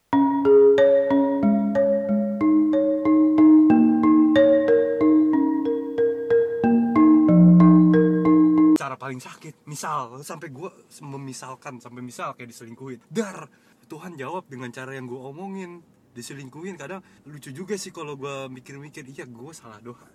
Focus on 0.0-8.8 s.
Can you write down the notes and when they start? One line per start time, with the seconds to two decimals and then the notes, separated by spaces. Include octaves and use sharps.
0.13 C#4
0.45 G#4
0.78 C#5
1.11 C#4
1.43 G#3
1.75 C#5
2.09 G#3
2.41 D#4
2.73 C#5
3.05 D#4
3.38 D#4
3.70 A#3
4.03 D#4
4.36 C#5
4.68 A#4
5.01 D#4
5.33 C#4
5.65 A#4
5.98 A#4
6.31 A#4
6.64 A#3
6.96 D#4
7.29 F3
7.60 D#4
7.94 A#4
8.25 D#4
8.58 D#4